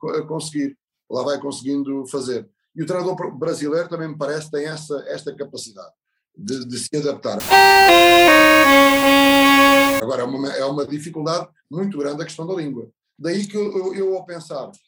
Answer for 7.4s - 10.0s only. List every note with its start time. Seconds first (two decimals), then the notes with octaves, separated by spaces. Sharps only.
7.51 G4 A#5
7.88 F4 C5
8.27 D#4 C#5
8.66 C#4
9.04 C#4
9.43 C#5